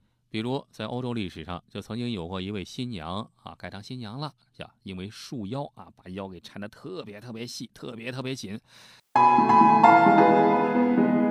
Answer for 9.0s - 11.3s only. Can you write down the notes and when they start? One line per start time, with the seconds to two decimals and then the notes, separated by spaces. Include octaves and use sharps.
9.15 B2 G#5 B5
9.38 A3
9.49 G#5 B5
9.61 A3
9.83 E3 F5 A5
10.06 G#3
10.18 G#4 B4
10.29 B3
10.52 B3
10.75 B3
10.98 G#3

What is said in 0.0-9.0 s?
比如在欧洲历史上就曾经有过一位新娘啊，该当新娘了，呀，因为束腰啊，把腰给缠得特别特别细，特别特别紧，